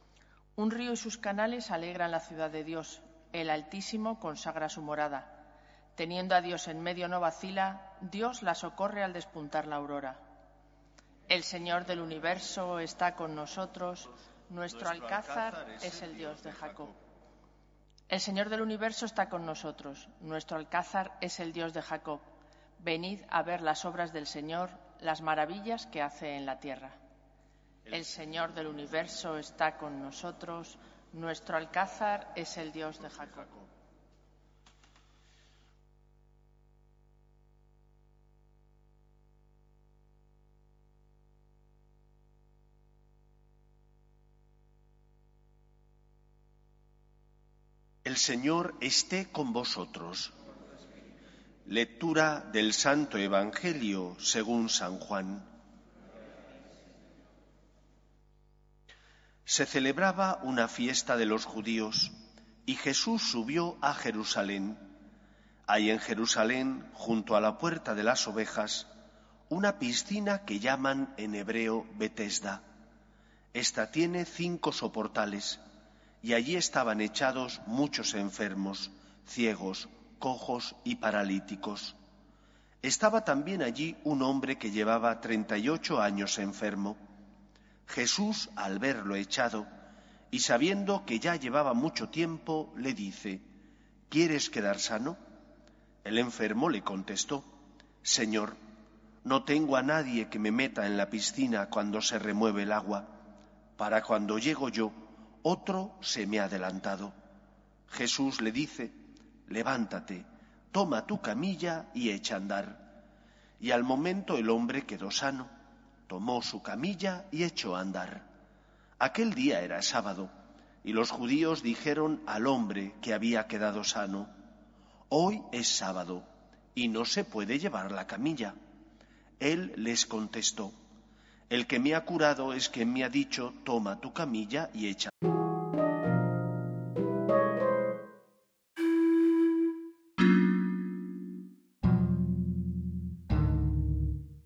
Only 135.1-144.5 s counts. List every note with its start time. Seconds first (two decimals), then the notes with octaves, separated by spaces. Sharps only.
135.22 E3 G3 F4 F#4 G#4
135.74 D4 D#5
136.03 B2 F3 A#4 F5
136.96 G3 E4 B4
137.28 G#3 A4 C#5 D#5
137.57 B4 C5
138.77 E4
140.18 F#3 A#3 B3 C#4 D4 F4
141.83 E2 B2 F3 F#3
143.30 C#2 G#2 D3 D#3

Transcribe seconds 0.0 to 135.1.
Un río y sus canales alegran la ciudad de Dios, el Altísimo consagra su morada. Teniendo a Dios en medio no vacila, Dios la socorre al despuntar la aurora. El Señor del universo está con nosotros, nuestro alcázar es el Dios de Jacob. El Señor del universo está con nosotros. Nuestro alcázar es el Dios de Jacob. Venid a ver las obras del Señor, las maravillas que hace en la tierra. El Señor del universo está con nosotros. Nuestro alcázar es el Dios de Jacob. El Señor esté con vosotros. Lectura del Santo Evangelio según San Juan. Se celebraba una fiesta de los judíos y Jesús subió a Jerusalén. Hay en Jerusalén, junto a la puerta de las ovejas, una piscina que llaman en hebreo Betesda. Esta tiene cinco soportales y allí estaban echados muchos enfermos, ciegos, cojos y paralíticos. Estaba también allí un hombre que llevaba treinta y ocho años enfermo. Jesús, al verlo echado, y sabiendo que ya llevaba mucho tiempo, le dice, ¿Quieres quedar sano? El enfermo le contestó, Señor, no tengo a nadie que me meta en la piscina cuando se remueve el agua. Para cuando llego yo, otro se me ha adelantado. Jesús le dice, levántate, toma tu camilla y echa andar. Y al momento el hombre quedó sano, tomó su camilla y echó a andar. Aquel día era sábado, y los judíos dijeron al hombre que había quedado sano, hoy es sábado, y no se puede llevar la camilla. Él les contestó, el que me ha curado es quien me ha dicho, toma tu camilla y echa